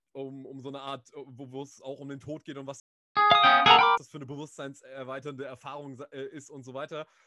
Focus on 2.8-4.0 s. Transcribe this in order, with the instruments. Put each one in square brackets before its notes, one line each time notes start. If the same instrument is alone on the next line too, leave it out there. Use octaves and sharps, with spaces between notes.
[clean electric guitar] G#4
[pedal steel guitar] F5 D#6
[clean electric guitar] B3 C#4 G5
[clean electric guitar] A#3 A4 F#5 [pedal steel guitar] G#4 A#5
[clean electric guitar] A#4 [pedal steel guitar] G5 B5 D6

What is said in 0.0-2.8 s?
um, um so eine Art, wo, wo es auch um den Tod geht und was